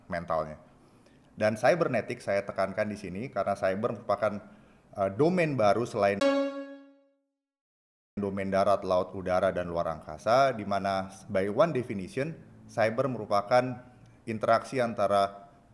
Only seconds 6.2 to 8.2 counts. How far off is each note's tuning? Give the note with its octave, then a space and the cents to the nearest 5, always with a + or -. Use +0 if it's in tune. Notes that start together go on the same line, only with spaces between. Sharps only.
C#4 +0 C#5 +0